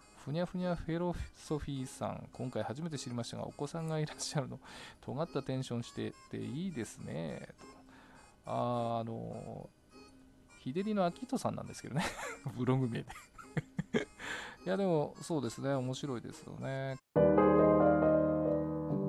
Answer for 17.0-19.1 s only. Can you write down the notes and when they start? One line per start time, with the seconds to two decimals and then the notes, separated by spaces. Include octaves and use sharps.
17.16 D#2 D#3 G3 B4 D5
17.38 G#4 C5
17.59 C5 D#5
17.80 D5 F5
18.02 C5 D#5
18.45 B4 D5
18.90 D3 G3